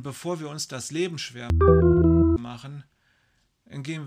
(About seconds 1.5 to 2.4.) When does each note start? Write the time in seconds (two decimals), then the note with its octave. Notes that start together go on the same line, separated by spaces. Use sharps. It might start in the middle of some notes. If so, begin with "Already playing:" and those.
Already playing: E2
1.61 G4
1.68 E3
1.82 F4
1.97 E2
2.04 E4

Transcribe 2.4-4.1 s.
machen, gehen